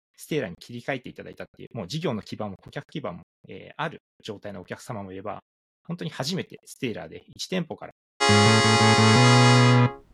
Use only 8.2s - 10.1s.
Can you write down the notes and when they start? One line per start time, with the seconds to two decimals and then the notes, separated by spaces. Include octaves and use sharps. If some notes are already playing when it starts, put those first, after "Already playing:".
Already playing: C#4 F4 G#4
8.29 G#2
8.46 A2
8.64 A2
8.80 A2
8.97 A2
9.15 B2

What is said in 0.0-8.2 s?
ステーラに切り替えていただいたっていう、もう事業の基盤も顧客基盤も、えー、ある状態のお客様もいれば、本当に初めてステーラーで1店舗から、